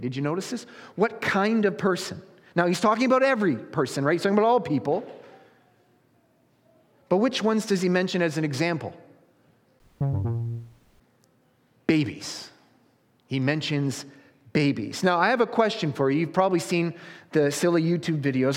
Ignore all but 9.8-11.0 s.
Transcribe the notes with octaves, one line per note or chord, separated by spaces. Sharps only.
C#3
G2
A#2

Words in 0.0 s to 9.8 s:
Did you notice this? What kind of person? Now, he's talking about every person, right? He's talking about all people. But which ones does he mention as an example?